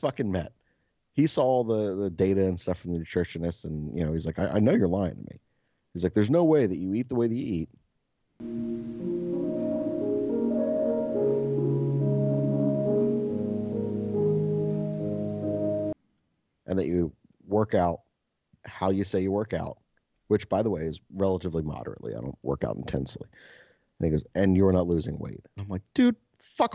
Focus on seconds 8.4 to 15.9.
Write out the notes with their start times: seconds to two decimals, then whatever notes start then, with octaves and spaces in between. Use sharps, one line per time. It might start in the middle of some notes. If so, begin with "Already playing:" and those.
Already playing: A#2 A#3 D#4
8.57 A#2
9.00 F3
9.32 C#4
9.43 A#2 D#4
9.71 C#4
9.86 A#2
10.01 G#4
10.29 A#3 A#4
10.50 D#5
10.58 C#5
10.71 A#3
10.86 A#4
11.14 C#3 G#4
11.58 C#3
11.99 G#3 D#4
12.29 C#4
12.42 G#3
12.51 C#4
12.57 D#4
12.85 A#3 G#4
13.28 G#2
13.71 G#2 A#4
14.14 D#3 G#4
14.57 G#3 D#4
14.99 G#2
15.42 G#2 D#4